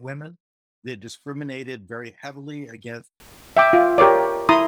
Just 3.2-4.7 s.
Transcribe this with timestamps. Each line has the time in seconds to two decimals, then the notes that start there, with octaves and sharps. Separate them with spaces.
3.57 E5 G5 D6
3.73 F4
3.98 G4 A#4 C#5 D5
4.49 E4 A#5 C6 D#6